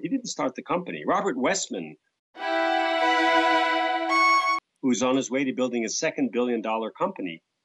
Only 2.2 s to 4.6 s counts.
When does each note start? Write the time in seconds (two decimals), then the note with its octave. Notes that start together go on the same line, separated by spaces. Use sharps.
2.40 E4 G4 F#5
3.00 B4
4.10 C#6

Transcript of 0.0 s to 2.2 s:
He didn't start the company. Robert Wessman,